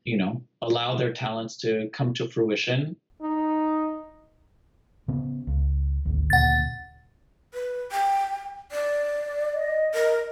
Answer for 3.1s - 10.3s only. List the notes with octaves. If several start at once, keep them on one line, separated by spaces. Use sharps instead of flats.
D#4
C#3 B3 C#4
C#2
G#1 D2
D2 A#2 C#3 F#5 A6
B4
G5
D5
D#5
A#4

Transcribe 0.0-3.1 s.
you know, allow their talents to come to fruition